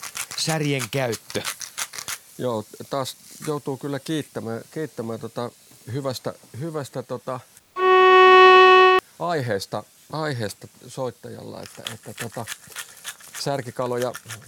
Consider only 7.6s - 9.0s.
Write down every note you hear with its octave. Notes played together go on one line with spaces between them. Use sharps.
F#4